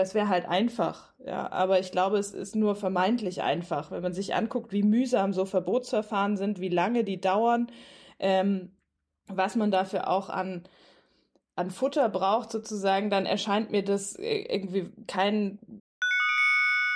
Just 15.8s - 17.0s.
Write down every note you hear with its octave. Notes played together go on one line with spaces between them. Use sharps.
F#6
C#7
D#6
D7
C#7